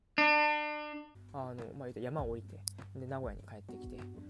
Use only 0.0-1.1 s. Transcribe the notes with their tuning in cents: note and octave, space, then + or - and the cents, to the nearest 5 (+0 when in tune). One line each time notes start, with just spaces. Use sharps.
D4 +35